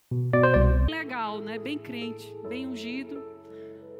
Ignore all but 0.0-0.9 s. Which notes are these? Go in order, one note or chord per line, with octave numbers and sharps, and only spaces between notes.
B2
B2 D5
C5
C2 D5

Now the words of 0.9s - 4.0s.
legal, né? bem crente, bem ungido.